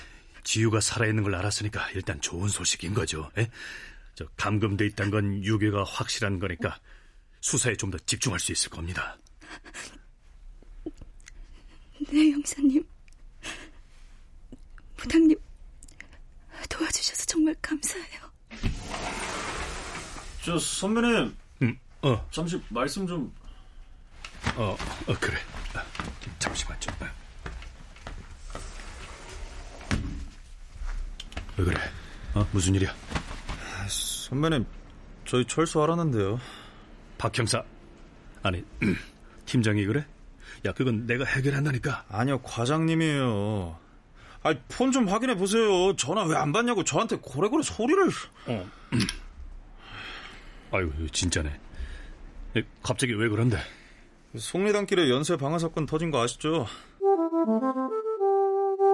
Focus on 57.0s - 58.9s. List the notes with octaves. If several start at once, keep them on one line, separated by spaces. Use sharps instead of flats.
G4
E4
E4
A3
C4
C4
A4
A4
G4
G4